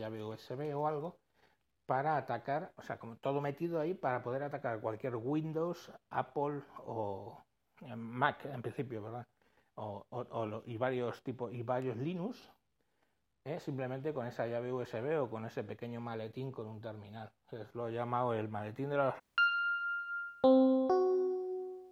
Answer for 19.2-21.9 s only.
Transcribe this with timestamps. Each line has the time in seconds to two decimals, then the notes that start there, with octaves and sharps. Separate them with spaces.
19.38 F6
20.44 C4
20.90 F#4